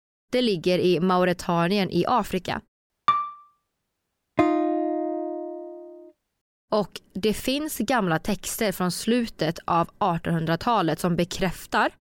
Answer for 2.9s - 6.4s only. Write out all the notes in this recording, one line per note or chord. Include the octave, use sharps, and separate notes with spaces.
D6
D#4 F4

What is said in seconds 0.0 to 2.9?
det ligger i Mauretanien i Afrika.